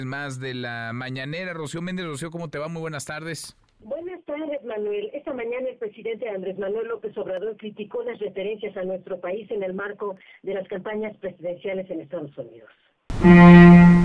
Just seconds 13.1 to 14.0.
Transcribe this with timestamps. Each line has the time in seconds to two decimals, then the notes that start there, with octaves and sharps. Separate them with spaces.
13.24 F3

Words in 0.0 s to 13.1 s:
Más de la mañanera, Rocío Méndez. Rocío, ¿cómo te va? Muy buenas tardes. Buenas tardes, Manuel. Esta mañana el presidente Andrés Manuel López Obrador criticó las referencias a nuestro país en el marco de las campañas presidenciales en Estados Unidos.